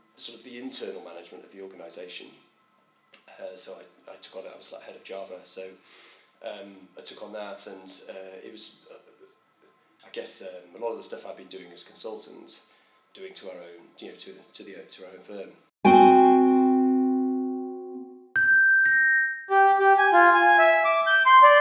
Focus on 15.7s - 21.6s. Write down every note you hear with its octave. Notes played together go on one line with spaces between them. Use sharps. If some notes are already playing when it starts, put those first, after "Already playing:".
C4 F#4 G5 G#5
G6
A#6
G4
G4
G#5
F4
G#5
E5
D6
G6
C6
D5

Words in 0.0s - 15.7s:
sort of the internal management of the organisation. Uh, so I, I took on it. I was like head of Java, so um, I took on that, and uh, it was, I guess, um, a lot of the stuff I've been doing as consultant, doing to our own, you know, to to the to our own firm.